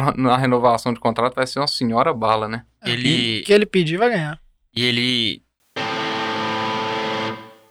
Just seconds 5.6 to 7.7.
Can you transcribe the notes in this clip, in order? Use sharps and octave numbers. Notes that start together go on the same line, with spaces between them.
A2 C4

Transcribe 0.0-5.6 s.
na renovação de contrato vai ser uma senhora bala, né? Ele, O que ele pedir vai ganhar. E ele